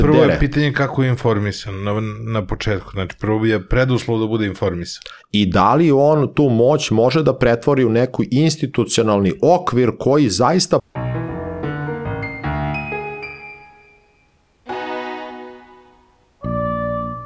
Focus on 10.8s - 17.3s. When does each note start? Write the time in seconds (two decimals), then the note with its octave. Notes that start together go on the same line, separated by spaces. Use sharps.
10.95 B1
11.14 E3
11.28 F1
11.63 D3
11.86 A#3
12.05 A1
12.23 C7
12.44 D2
12.74 D#7
12.92 G#4
13.23 D7
14.69 B3 D#4 F#4 B4 G#5
16.44 A#1 D5